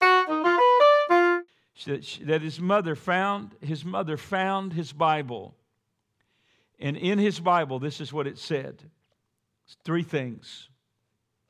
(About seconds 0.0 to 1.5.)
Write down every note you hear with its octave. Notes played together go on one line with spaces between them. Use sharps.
F#4
D#4
F4
B4
D5
F4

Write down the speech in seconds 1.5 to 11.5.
That his mother found his mother found his Bible and in his Bible, this is what it said three things.